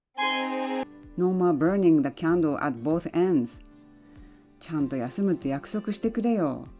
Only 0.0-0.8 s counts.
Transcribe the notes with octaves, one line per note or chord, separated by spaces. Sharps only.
C4 D#4 G#4 G#5 C6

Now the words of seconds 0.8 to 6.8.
No more burning the candle at both ends. ちゃんと休むって約束してくれよ。